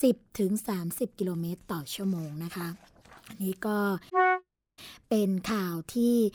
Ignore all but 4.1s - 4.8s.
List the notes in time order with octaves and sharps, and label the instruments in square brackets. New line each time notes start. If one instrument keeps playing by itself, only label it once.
[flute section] F#4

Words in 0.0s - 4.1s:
10-30 กิโลเมตรต่อชั่วโมงนะคะ นนี้ก็